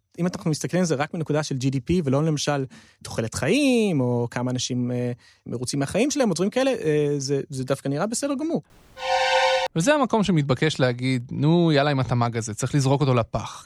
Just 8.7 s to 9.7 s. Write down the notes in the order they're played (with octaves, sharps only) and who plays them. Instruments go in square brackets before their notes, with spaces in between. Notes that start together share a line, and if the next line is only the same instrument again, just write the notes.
[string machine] C5 F#5 G5 A5 A#5